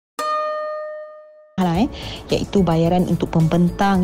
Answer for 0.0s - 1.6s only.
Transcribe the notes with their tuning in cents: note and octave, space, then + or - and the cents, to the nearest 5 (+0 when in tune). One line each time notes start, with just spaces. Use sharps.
D#5 -30